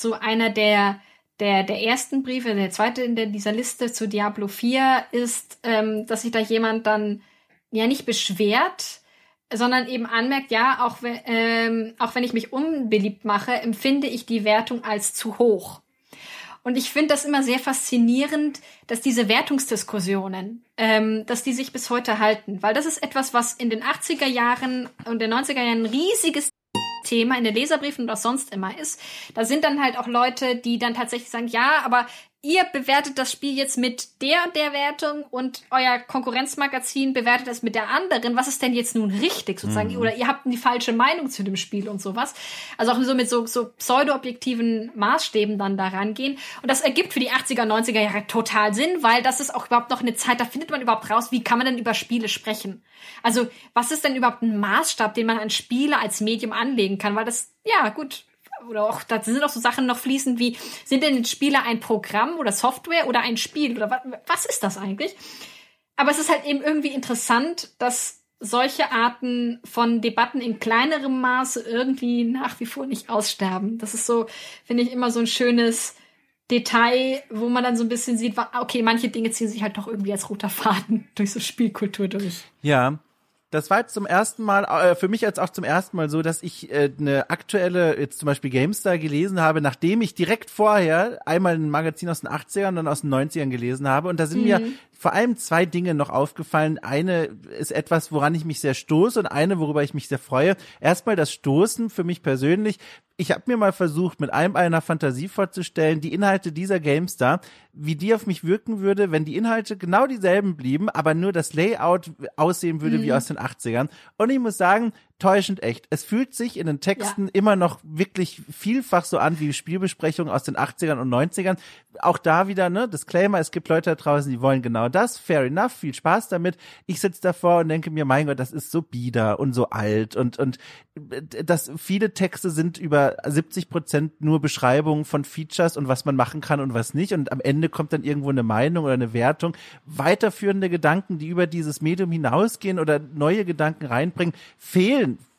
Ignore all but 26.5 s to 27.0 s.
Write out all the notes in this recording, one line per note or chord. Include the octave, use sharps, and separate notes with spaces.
A#5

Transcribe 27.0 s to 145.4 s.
Thema in den Leserbriefen und auch sonst immer ist. Da sind dann halt auch Leute, die dann tatsächlich sagen, ja, aber ihr bewertet das Spiel jetzt mit der und der Wertung und euer Konkurrenzmagazin bewertet es mit der anderen. Was ist denn jetzt nun richtig sozusagen? Mhm. Oder ihr habt die falsche Meinung zu dem Spiel und sowas. Also auch so mit so, so pseudo-objektiven Maßstäben dann da rangehen. Und das ergibt für die 80er, 90er Jahre total Sinn, weil das ist auch überhaupt noch eine Zeit, da findet man überhaupt raus, wie kann man denn über Spiele sprechen? Also was ist denn überhaupt ein Maßstab, den man an Spiele als Medium anlegen kann? Weil das, ja gut, oder auch, da sind auch so Sachen noch fließend wie, sind denn Spiele ein Programm oder Software oder ein Spiel oder was, was ist das eigentlich? Aber es ist halt eben irgendwie interessant, dass solche Arten von Debatten in kleinerem Maße irgendwie nach wie vor nicht aussterben. Das ist so, finde ich, immer so ein schönes Detail, wo man dann so ein bisschen sieht, okay, manche Dinge ziehen sich halt doch irgendwie als roter Faden durch so Spielkultur durch. Ja, das war jetzt zum ersten Mal, äh, für mich jetzt auch zum ersten Mal so, dass ich äh, eine aktuelle, jetzt zum Beispiel GameStar gelesen habe, nachdem ich direkt vorher einmal ein Magazin aus den 80ern und aus den 90ern gelesen habe. Und da sind mhm. mir vor allem zwei Dinge noch aufgefallen. Eine ist etwas, woran ich mich sehr stoße und eine, worüber ich mich sehr freue. Erstmal das Stoßen für mich persönlich ich habe mir mal versucht, mit einem einer Fantasie vorzustellen, die Inhalte dieser GameStar, wie die auf mich wirken würde, wenn die Inhalte genau dieselben blieben, aber nur das Layout aussehen würde mhm. wie aus den 80ern. Und ich muss sagen, täuschend echt. Es fühlt sich in den Texten ja. immer noch wirklich vielfach so an wie Spielbesprechungen aus den 80ern und 90ern. Auch da wieder, ne, Disclaimer, es gibt Leute da draußen, die wollen genau das. Fair enough, viel Spaß damit. Ich sitze davor und denke mir, mein Gott, das ist so bieder und so alt und, und dass viele Texte sind über 70 Prozent nur Beschreibungen von Features und was man machen kann und was nicht. Und am Ende kommt dann irgendwo eine Meinung oder eine Wertung. Weiterführende Gedanken, die über dieses Medium hinausgehen oder neue Gedanken reinbringen, fehlen